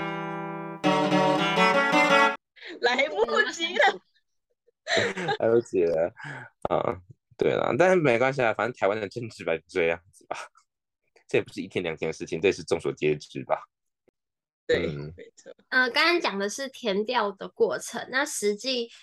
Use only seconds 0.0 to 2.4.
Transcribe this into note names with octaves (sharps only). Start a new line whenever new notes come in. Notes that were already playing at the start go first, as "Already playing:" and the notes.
Already playing: E3 G3
D3 F#3
G3
D3 F#3
E3 G3
F#3 A3
A3 C#4
B3 D4
B3
A3 C#4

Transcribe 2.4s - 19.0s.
来不及了，来不及了。啊，对了，但是没关系啊，反正台湾的政治吧就这样子吧，这也不是一天两天的事情，这也是众所皆知吧。对，没错。嗯，刚刚讲的是填调的过程，那实际